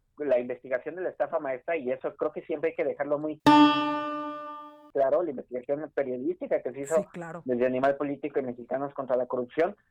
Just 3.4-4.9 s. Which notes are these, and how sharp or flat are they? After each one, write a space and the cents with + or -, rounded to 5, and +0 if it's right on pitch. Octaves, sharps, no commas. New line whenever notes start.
D4 +25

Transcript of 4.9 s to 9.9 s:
claro, la investigación periodística que se hizo desde Animal Político y Mexicanos contra la Corrupción,